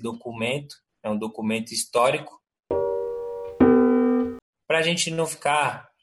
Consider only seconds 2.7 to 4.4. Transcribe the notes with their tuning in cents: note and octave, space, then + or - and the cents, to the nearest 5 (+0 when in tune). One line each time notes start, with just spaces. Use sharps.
G4 +5 A#4 +30 C#5 +45
B3 +30 G4 +15 A#4 -40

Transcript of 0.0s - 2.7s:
documento, é um documento histórico,